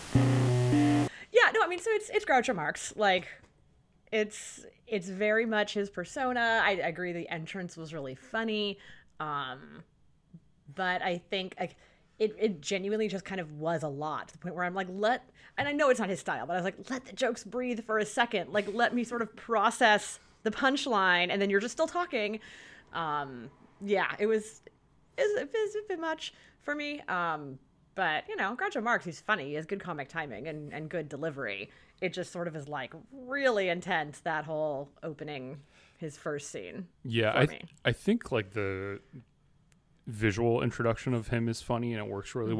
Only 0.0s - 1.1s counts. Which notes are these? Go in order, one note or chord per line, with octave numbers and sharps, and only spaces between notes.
B2 C#4
D4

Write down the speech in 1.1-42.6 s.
yeah, no, I mean, so it's it's Groucho Marx. Like, it's it's very much his persona. I agree. The entrance was really funny. Um, but I think like it, it genuinely just kind of was a lot to the point where I'm like, let, and I know it's not his style, but I was like, let the jokes breathe for a second. Like, let me sort of process the punchline, and then you're just still talking. Um, yeah, it was, it was a bit much for me. Um, but you know, Groucho Marx, he's funny. He has good comic timing and, and good delivery. It just sort of is like really intense that whole opening, his first scene. Yeah, I. I think like the visual introduction of him is funny and it works really Mm-hmm.